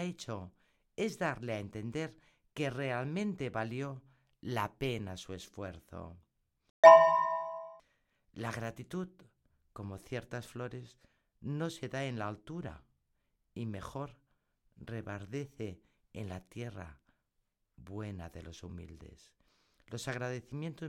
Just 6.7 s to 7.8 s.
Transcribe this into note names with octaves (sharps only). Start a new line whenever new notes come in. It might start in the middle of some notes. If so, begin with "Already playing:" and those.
E5 G#5 B5 C6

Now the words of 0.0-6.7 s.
hecho, es darle a entender que realmente valió la pena su esfuerzo.